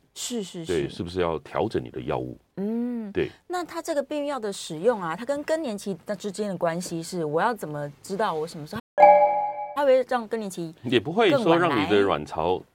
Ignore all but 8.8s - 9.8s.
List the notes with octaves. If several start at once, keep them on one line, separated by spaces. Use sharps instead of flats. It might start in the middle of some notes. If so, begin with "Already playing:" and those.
D5 F#5 G#5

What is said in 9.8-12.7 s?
它会让更年期也不会说让你的卵巢